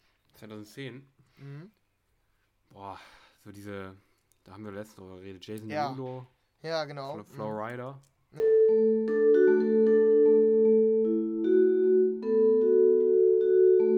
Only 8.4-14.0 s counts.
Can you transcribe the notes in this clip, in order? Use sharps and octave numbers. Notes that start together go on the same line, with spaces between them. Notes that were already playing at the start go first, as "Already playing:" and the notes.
Already playing: A4
A3
D4 A4
F#4
A3
A4
D4 A4
A3
A3
E4
A3 F#4
A3
B3 A4
F#4
F#4
F#4
A3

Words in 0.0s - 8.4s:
2010? Mhm. Boah, so diese, da haben wir letztens drüber geredet, Jason ja. Derulo. Ja, genau. Flowrider. Mhm.